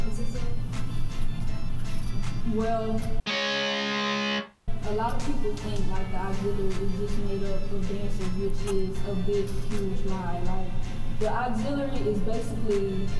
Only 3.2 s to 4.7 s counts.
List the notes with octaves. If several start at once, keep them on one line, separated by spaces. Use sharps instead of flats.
G#3 C#5